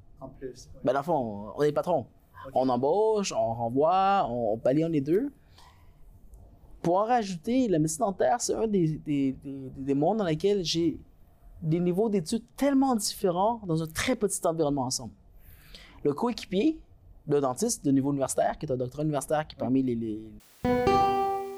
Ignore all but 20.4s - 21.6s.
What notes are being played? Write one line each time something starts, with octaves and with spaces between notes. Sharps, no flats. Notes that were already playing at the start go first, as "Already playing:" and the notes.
B3
G4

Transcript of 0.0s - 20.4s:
En plus. Ben, dans le fond, on est patron. On embauche, on renvoie, on, on pallie en les deux. Pour en rajouter, la médecine dentaire, c'est un des, des, des, des mondes dans lesquels j'ai des niveaux d'études tellement différents dans un très petit environnement ensemble. Le coéquipier, le dentiste de niveau universitaire, qui est un doctorat universitaire qui est parmi les, les,